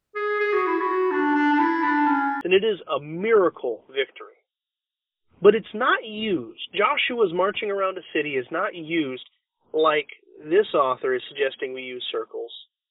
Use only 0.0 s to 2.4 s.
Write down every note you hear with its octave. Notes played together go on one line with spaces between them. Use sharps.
G#4
G#4
F#4
E4
F#4
D4
D4
D4
E4
D4
C#4